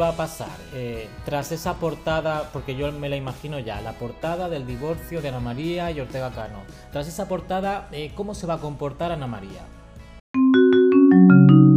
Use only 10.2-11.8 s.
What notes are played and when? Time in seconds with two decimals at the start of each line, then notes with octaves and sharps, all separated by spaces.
10.34 C4
10.54 F#4
10.73 F#4
10.92 C#4
11.11 F#3
11.30 C#3
11.49 D#4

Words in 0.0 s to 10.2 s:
va a pasar? Eh, tras esa portada, porque yo me la imagino ya, la portada del divorcio de Ana María y Ortega Cano. Tras esa portada, eh, ¿cómo se va a comportar Ana María?